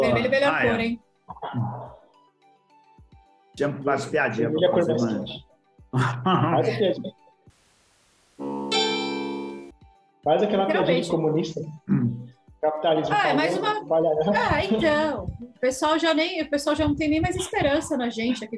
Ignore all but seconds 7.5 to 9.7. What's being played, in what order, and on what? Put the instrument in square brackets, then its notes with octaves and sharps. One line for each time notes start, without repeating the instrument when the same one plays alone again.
[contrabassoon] C#2
[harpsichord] A4 G5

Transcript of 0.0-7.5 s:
Vermelho é melhor ah, cor, é. hein? Tinha umas piadinhas pra fazer, mano. Faz,